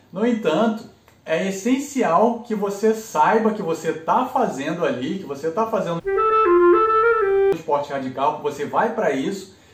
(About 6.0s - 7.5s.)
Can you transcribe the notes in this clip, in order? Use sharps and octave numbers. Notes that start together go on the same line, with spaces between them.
G4
A4
A4
F4
F4
A4
A4
A#4
A4
G4